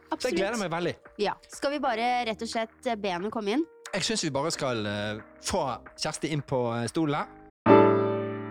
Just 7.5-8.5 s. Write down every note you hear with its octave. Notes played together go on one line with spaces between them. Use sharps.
A2 G3 D4 A4